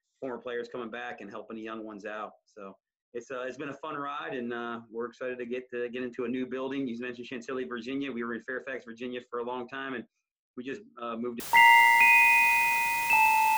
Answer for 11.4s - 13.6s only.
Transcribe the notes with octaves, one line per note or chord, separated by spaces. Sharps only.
A#5 B6 C7 F7
D#7
A5 E7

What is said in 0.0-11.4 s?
former players coming back and helping the young ones out. So it's uh, it's been a fun ride, and uh, we're excited to get to get into a new building. You mentioned Chantilly, Virginia. We were in Fairfax, Virginia for a long time, and we just uh, moved